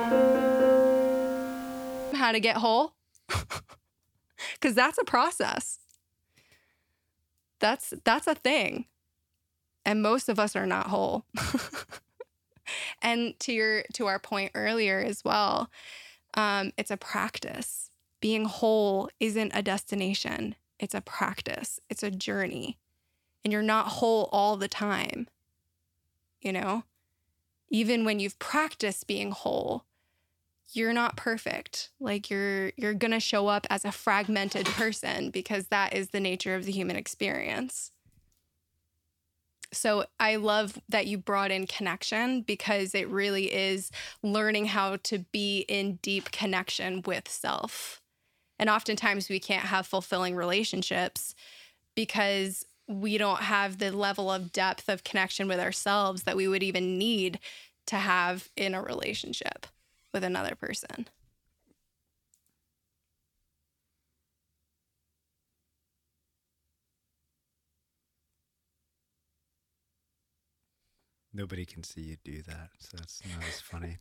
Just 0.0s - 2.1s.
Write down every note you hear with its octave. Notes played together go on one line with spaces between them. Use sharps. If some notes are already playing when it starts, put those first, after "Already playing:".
Already playing: A#3
C4
C4
C4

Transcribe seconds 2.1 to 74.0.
how to get whole? Because that's a process. That's that's a thing, and most of us are not whole. and to your to our point earlier as well, um, it's a practice. Being whole isn't a destination; it's a practice. It's a journey, and you're not whole all the time. You know, even when you've practiced being whole, you're not perfect. Like you're you're going to show up as a fragmented person because that is the nature of the human experience. So I love that you brought in connection because it really is learning how to be in deep connection with self. And oftentimes we can't have fulfilling relationships because we don't have the level of depth of connection with ourselves that we would even need to have in a relationship with another person. Nobody can see you do that, so it's not as funny